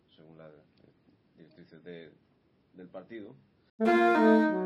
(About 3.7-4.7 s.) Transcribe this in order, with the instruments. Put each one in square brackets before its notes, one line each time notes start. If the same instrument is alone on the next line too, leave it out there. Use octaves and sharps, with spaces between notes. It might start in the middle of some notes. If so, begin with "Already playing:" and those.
[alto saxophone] A3
[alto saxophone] A#3 [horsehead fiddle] F4
[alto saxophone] A3 [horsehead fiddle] D#4
[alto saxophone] F#3